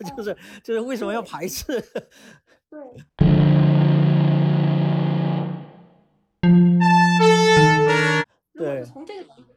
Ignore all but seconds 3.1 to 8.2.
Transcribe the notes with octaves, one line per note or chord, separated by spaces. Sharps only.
D3 F3 G#3
F3
A5
A4
D#3
D4 A#4 C#5